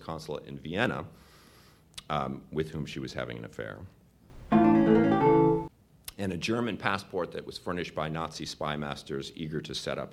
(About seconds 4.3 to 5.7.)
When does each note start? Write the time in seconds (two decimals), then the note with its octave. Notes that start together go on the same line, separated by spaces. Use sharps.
4.52 A2 E3 F4
4.64 D4
4.75 C#4
4.86 E3 A3
4.90 A2 A#3
5.04 C#4
5.12 G4
5.20 C#3 E3 A4